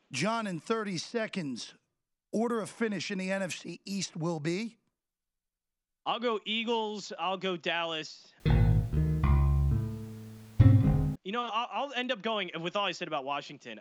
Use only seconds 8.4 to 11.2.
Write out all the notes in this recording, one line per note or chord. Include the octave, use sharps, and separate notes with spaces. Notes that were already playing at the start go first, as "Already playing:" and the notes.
G#1 A#2 D#3
D2 D#3
C#2
A2
G#2 B2 C4 C#4
E1 D3 G#3 C4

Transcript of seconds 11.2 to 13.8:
You know, I'll, I'll, end up going with all I said about Washington.